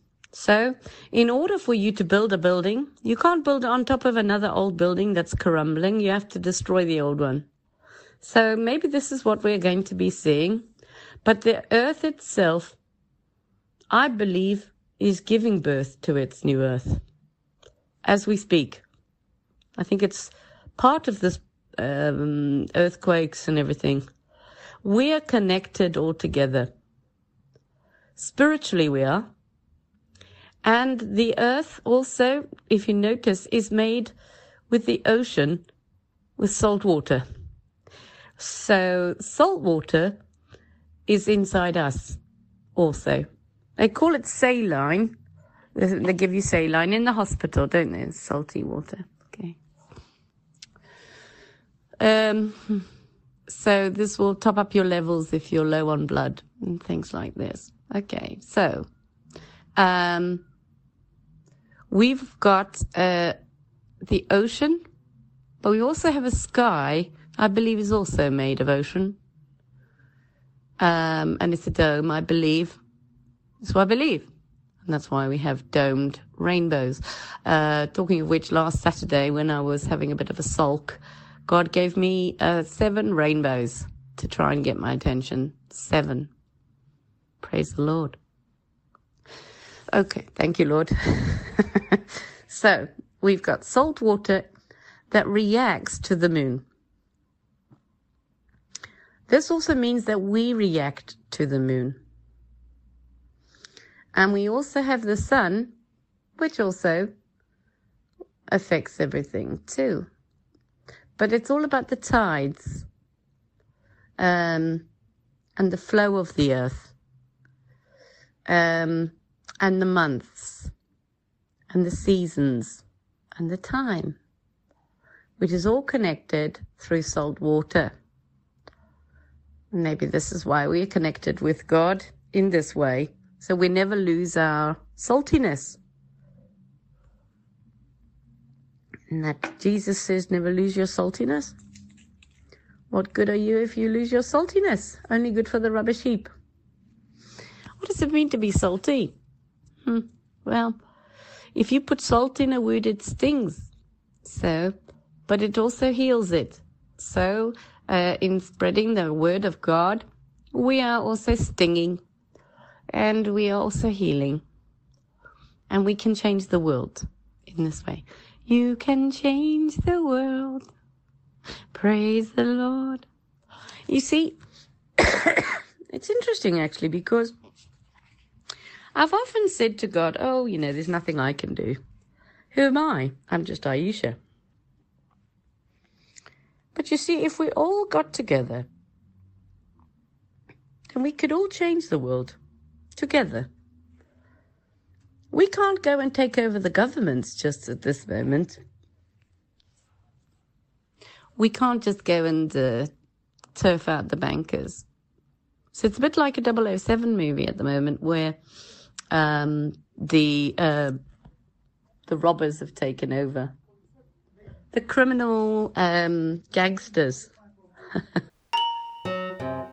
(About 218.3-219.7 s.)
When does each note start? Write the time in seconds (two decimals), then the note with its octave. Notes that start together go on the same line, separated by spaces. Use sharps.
218.53 A#5 F#7
219.05 F#3
219.40 F#2 C3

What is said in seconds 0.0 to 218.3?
So, in order for you to build a building, you can't build on top of another old building that's crumbling. You have to destroy the old one. So maybe this is what we're going to be seeing. But the earth itself, I believe, is giving birth to its new earth as we speak. I think it's part of this um, earthquakes and everything. We are connected all together. Spiritually, we are. And the earth also, if you notice, is made with the ocean with salt water. So salt water is inside us also. They call it saline. They give you saline in the hospital, don't they? It's salty water. Okay. Um, so this will top up your levels if you're low on blood and things like this. Okay. So, um, we've got, uh, the ocean, but we also have a sky, I believe is also made of ocean. Um, and it's a dome, I believe. So I believe. And that's why we have domed rainbows. Uh, talking of which, last Saturday when I was having a bit of a sulk, God gave me uh, seven rainbows to try and get my attention. Seven. Praise the Lord. Okay, thank you, Lord. so we've got salt water that reacts to the moon. This also means that we react to the moon. And we also have the sun, which also affects everything too. But it's all about the tides um, and the flow of the earth um, and the months and the seasons and the time, which is all connected through salt water. Maybe this is why we are connected with God in this way so we never lose our saltiness. And that Jesus says, never lose your saltiness. What good are you if you lose your saltiness? Only good for the rubbish heap. What does it mean to be salty? Hmm. Well, if you put salt in a wound, it stings. So, but it also heals it. So, uh, in spreading the word of God, we are also stinging and we are also healing. And we can change the world in this way. You can change the world. Praise the Lord. You see, it's interesting actually because I've often said to God, oh, you know, there's nothing I can do. Who am I? I'm just Aisha. But you see, if we all got together, then we could all change the world together. We can't go and take over the governments just at this moment. We can't just go and uh, turf out the bankers. So it's a bit like a 007 movie at the moment where um, the uh, the robbers have taken over. The criminal um, gangsters,